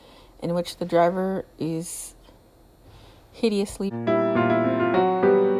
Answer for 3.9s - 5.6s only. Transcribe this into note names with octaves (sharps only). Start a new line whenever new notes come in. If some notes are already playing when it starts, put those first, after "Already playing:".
Already playing: A#2
G3 E4
A#2 F4
E4
C4
F4
F#3 F#4
G3 B3 G4